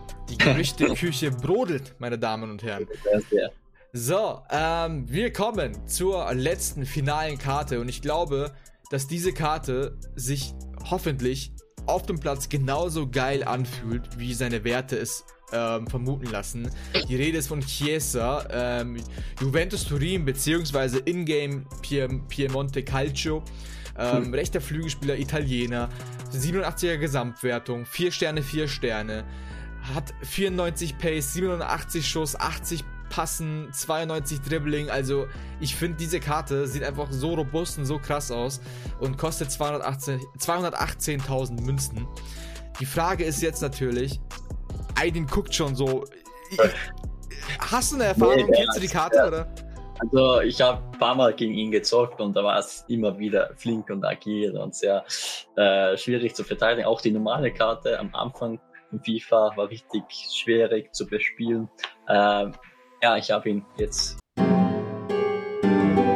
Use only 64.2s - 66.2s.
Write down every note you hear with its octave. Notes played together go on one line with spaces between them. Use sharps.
C3 D#3 F#3 G#3 A3 C4
A2
G4 G#4 C#5
A#2 G3 D4 D#4 F4 G4
D2 E3 C#5
B3 C4 G4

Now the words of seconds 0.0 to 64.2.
Die Gerüchteküche brodelt, meine Damen und Herren. So, ähm, wir kommen zur letzten finalen Karte und ich glaube, dass diese Karte sich hoffentlich auf dem Platz genauso geil anfühlt, wie seine Werte es ähm, vermuten lassen. Die Rede ist von Chiesa, ähm, Juventus Turin beziehungsweise Ingame Piem Piemonte Calcio, ähm, hm. rechter Flügelspieler Italiener, 87er Gesamtwertung, 4 Sterne, 4 Sterne hat 94 Pace, 87 Schuss, 80 Passen, 92 Dribbling. Also ich finde, diese Karte sieht einfach so robust und so krass aus und kostet 218.000 218 Münzen. Die Frage ist jetzt natürlich, Aydin guckt schon so. Hast du eine Erfahrung? Nee, Kennst du die Karte, ja. oder? Also ich habe ein paar Mal gegen ihn gezockt und da war es immer wieder flink und agil und sehr äh, schwierig zu verteidigen. Auch die normale Karte am Anfang in FIFA, war richtig schwierig zu bespielen. Ähm, ja, ich habe ihn jetzt